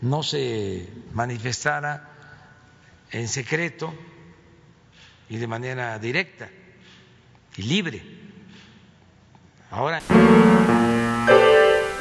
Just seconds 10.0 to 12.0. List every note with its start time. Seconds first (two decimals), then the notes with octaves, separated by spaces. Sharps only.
10.09 E2 F#3 A3 A#3
10.69 A#2
11.27 G4 A4 B4 C5 D5 G6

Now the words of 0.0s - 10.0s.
no se manifestara en secreto y de manera directa y libre. Ahora